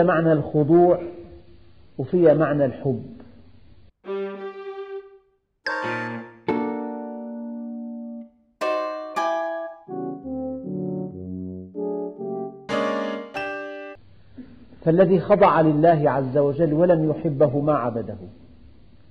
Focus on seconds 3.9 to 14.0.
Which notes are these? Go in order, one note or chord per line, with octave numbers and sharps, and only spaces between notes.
G3
G4
D#4 A#4 C5 C#5 A5 A#5 G6
A#2
A#3 D4 F#4 A4
D#4 F#4 C5 D5
E4 G5 G#5 D6
C#3 E3 G3 B3 C#4 F#4
D2 C4
F#2 A#2 D3 F#3
F#2
F#3 A3 D4 G#4
C#3 F#3 A3 A#3 G4
G#3 A#3 C#4 D4 D5 D#5
D4 G4 G6 E7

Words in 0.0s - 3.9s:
معنى الخضوع وفيها معنى الحب.